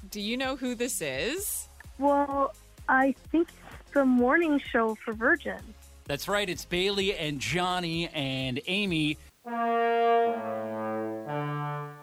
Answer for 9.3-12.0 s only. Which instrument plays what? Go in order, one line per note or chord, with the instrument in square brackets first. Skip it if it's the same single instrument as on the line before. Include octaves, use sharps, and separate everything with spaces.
[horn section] A#3
A2
D3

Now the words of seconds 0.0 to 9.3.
Do you know who this is? Well, I think it's the morning show for Virgin. That's right. It's Bailey and Johnny and Amy.